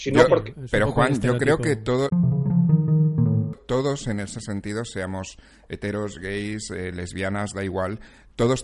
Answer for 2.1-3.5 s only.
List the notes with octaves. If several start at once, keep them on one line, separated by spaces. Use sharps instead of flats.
F3
C3
C#3
F#3
F3
D#3
D#3
A#2
A2